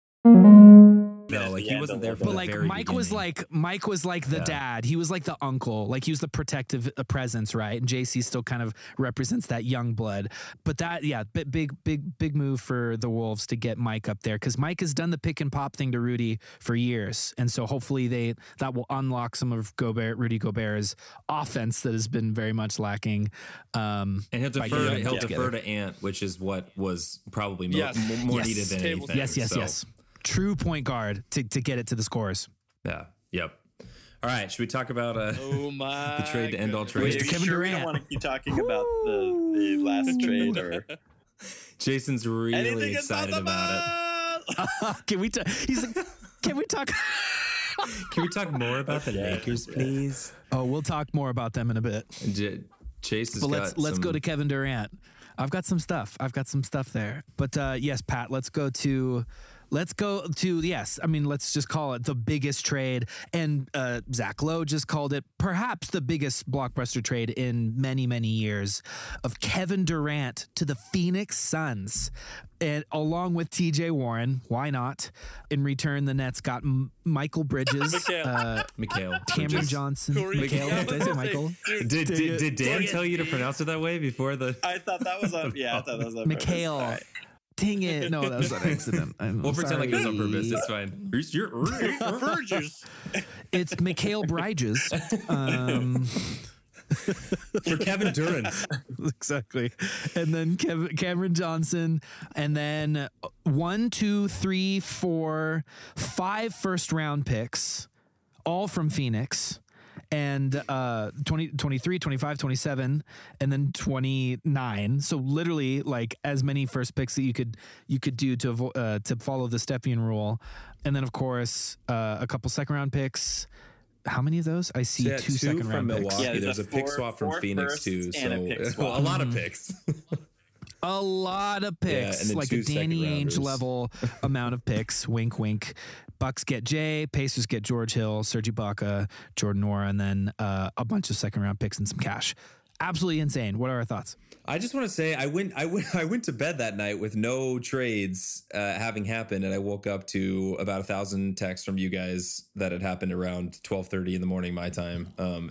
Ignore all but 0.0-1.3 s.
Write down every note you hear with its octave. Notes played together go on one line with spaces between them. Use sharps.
A#3
F#3
G#3